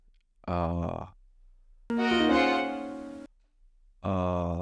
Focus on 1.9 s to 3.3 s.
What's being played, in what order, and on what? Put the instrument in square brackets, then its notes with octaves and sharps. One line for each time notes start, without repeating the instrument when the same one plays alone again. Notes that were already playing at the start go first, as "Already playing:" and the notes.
Already playing: [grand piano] A#3
[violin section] F#4 A#4 D#5
[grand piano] F4
D#4
[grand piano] C#4 [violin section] F4 G#4 C5 F#5